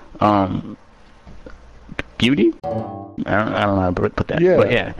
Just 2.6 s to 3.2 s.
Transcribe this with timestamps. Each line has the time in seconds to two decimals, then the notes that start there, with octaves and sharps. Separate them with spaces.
2.63 E2
2.71 A2
2.78 G2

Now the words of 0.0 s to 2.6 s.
um, beauty.